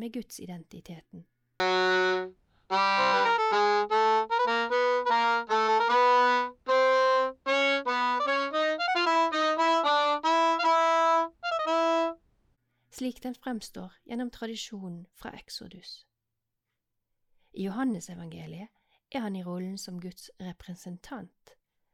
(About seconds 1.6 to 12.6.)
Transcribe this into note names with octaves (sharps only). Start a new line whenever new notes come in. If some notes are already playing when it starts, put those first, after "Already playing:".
Already playing: F#3 F#4
G3 G4
C5
B4
A#4
A4
G#3 G#4
A3 A4
A#4
B4
A#3 A#4
B3 B4
B4
A#3 A#4
A3 A4
A4
A#4
B3 B4
C4 C5
C#4 C#5
B3 B4
D5
C#4 C#5
D#4 D#5
F5
F#5
F4 F5
E4 E5
D#4 D#5
E4 E5
D4 D5
E4 E5
F5
E4 E5
F5
E5
D#5
E4 E5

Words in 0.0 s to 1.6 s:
med gudsidentiteten,